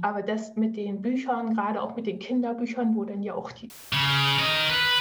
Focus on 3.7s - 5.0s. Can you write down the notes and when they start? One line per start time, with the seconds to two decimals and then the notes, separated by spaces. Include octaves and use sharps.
3.93 C#3
4.38 A#4 D#5
4.70 B4